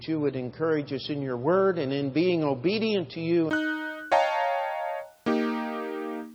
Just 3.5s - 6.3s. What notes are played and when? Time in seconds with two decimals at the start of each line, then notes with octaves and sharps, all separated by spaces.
3.51 D#4 F#6
4.12 C#5 D#5 F5 G5 A5 A#5
5.26 A#3 D#4 G4